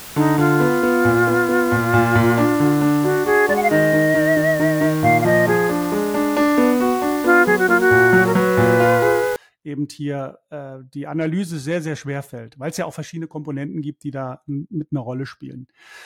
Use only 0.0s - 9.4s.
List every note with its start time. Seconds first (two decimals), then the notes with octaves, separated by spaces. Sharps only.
0.16 D3 D#4
0.38 D3 F4
0.60 B3
0.83 B3
1.05 A#2
1.27 B3
1.49 B3
1.72 A#2
1.94 A#2
2.15 A#2
2.37 D4
2.60 D3
2.81 D4
3.04 D4 F#4
3.26 F#4 G#4
3.48 G#3 D5
3.56 F#5
3.63 F5
3.70 D#3 D#5
3.93 D#3
4.14 D#3
4.37 D#3
4.60 D#3
4.81 D#3
5.03 A#2 F5
5.21 F5
5.25 F3 D#5
5.47 F3 G#4
5.69 D4
5.92 G#3
6.14 D4
6.37 D4
6.58 B3
6.80 F#4
7.02 D4
7.24 B3 F4
7.46 F#3 G#4
7.58 F#4
7.68 A#3 F4
7.80 F#4
7.91 A#2
8.13 F#3
8.26 A#4
8.35 F#3 B4
8.57 A#2
8.80 F4
9.02 G#4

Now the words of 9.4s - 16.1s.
eben hier äh, die Analyse sehr, sehr schwer fällt, weil es ja auch verschiedene Komponenten gibt, die da mit einer Rolle spielen.